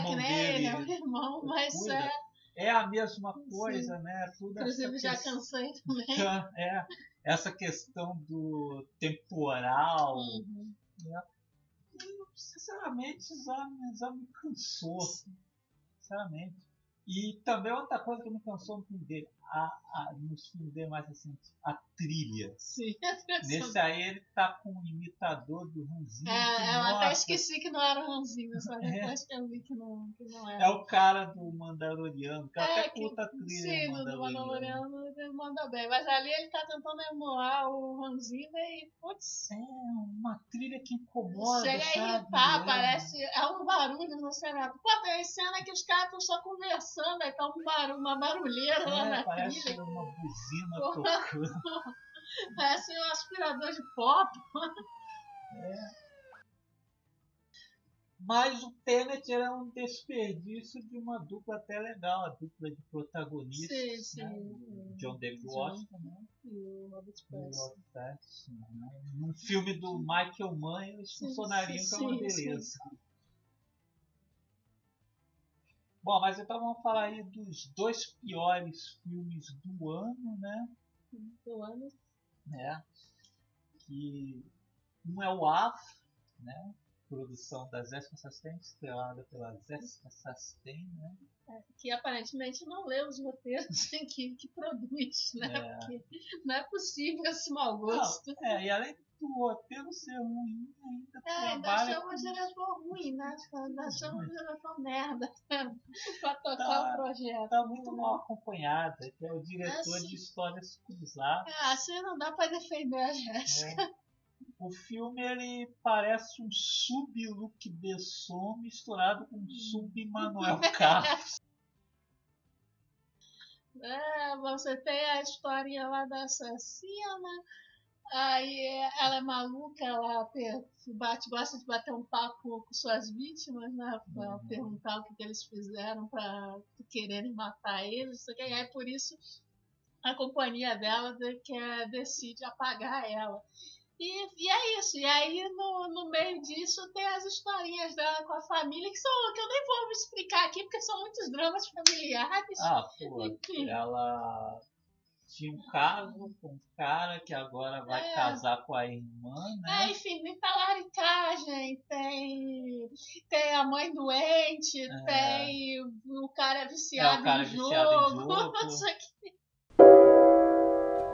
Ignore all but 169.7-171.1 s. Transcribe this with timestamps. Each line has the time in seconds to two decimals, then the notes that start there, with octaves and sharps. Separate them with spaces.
169.79 E4 G4 B4 C#5 D#5 F5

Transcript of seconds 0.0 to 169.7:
que nem ele é o irmão, mas cuida, é é a mesma coisa, Sim. né? Tudo Inclusive já questão, cansei também. É, essa questão do temporal. Uhum. Né? sinceramente, já, já me cansou. Sinceramente. E também outra coisa que me cansou dele, a, a, nos filmes dele mais recentes, a trilha. Sim, Nesse aí ele tá com um imitador do Ranzinho. É, eu até esqueci que não era o Ranzinho, só é. depois é. que eu vi que não, que não era. É o cara do Mandaloriano, que é, até curta a trilha. Sim, do Mandaloriano ele manda bem. Mas ali ele tá tentando emular o Ranzinho e, putz. É uma trilha que incomoda. Chega a irritar, parece. É um barulho no cenário. Pô, tem cena que os caras estão só conversando, aí tá um barulho, uma barulheira é, lá na parece trilha. uma buzina tocando. parece um aspirador de pop. É. Mas o Tenet era um desperdício de uma dupla até legal, a dupla de protagonistas. Sim, sim. Né? John David Washington né? e o Robert Pattinson. Né? Num filme do Michael Mann, eles sim, funcionariam como uma beleza. Sim. Bom, mas então vamos falar aí dos dois piores filmes do ano, né? Do ano. É. Que um é o Af, né? produção da Zesca Sastain, estrelada pela Zesca Sastain, né? É, que aparentemente não lê os roteiros que, que produz, né? É. Porque não é possível esse mau gosto. Não, é, e além do roteiro ser ruim, ainda É, ainda com- o diretor ruim, né? Ainda chama o diretor merda pra tocar Tá. o projeto. tá muito mal acompanhada, que é o diretor É, sim. de histórias cruzadas. É, assim não dá pra defender a Jéssica. né? O filme ele parece um sub Luc Besson misturado com um sub Manuel Carlos. É, você tem a historinha lá da assassina, aí ela é maluca, ela bate, gosta de bater um papo com suas vítimas, né? Pra Uhum. perguntar o que, que eles fizeram pra quererem matar eles, que, e aí por isso a companhia dela de- quer, decide apagar ela. E, e é isso, e aí no, no meio disso tem as historinhas dela com a família, que, são, que eu nem vou me explicar aqui, porque são muitos dramas familiares. Ah, pô, Enfim. ela tinha um caso com um cara que agora vai É. casar com a irmã, É, né? enfim, tem talaricagem, tem, tem a mãe doente, É. tem o cara viciado, É, o cara em, viciado em jogo, jogo. isso aqui.